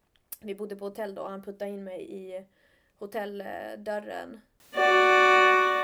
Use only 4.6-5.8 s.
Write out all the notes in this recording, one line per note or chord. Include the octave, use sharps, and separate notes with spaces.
F#4 D5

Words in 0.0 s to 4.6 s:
vi bodde på hotell då, han puttade in mig i hotelldörren